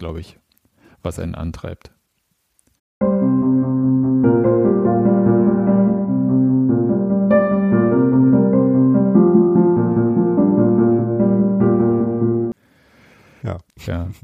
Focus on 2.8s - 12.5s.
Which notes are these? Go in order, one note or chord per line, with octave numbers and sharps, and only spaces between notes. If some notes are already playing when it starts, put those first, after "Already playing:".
G3 C5
C3
C3
C3
C3
C3
A#2 A#4
A#2 C5
G3 G4
A#2 F4
G3
A#2
G3
G3
G3
C3
C3
C3
A#2
G3
G3
G3 D5
G3
A#2
C3 A#4
C3 A#4
G3 A#4
C3 C5
C3
G3
F3 G4
F3
F3
A#2
A#2
F3
G3 D4
A#2
A#2
A#2
G3
G3
A#2 G4
A#2
A#2
A#2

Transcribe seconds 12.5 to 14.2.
Ja. Ja,